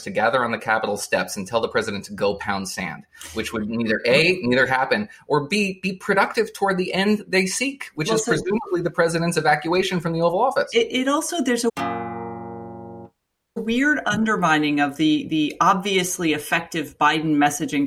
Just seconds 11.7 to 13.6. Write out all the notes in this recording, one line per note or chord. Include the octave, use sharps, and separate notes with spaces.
F#2 A#2